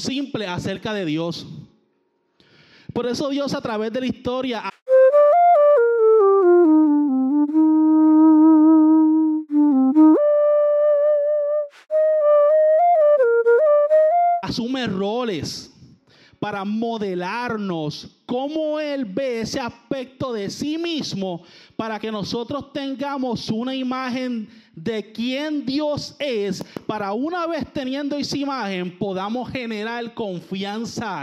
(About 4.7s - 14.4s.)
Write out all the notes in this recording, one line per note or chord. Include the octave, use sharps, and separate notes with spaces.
C5
D5
F5
D5
A#4
A4
G4
F4
D#4
D4
C4
D4
D4
D#4
D4
C4
D#4
D5
D#5
D5
D#5
F5
D#5
D5
C5
A#4
A#4
D#5
D5
D#5
F5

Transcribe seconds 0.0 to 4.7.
simples acerca de Dios. Por eso Dios a través de la historia